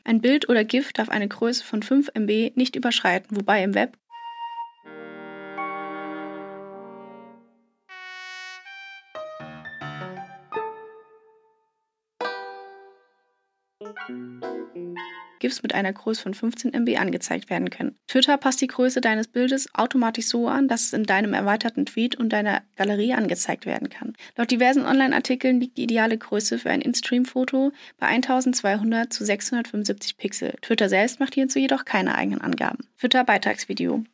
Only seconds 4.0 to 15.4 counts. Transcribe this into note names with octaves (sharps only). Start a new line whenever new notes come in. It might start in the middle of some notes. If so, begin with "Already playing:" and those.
A#5
D#3 G3 A#3
D#4 G5 C#6 C#7
C#3 A#3
F#4
G5
D#5
D#2
A6
D2
F#3
G5
A4 A5 D#6
G4 B4
G#3 A4
F#5 G5 B5 C#6 F6
B2
A#3 C4 E4 F#4 B4 C5
F3
A5 A#5 C6 F#6 G#6 A#6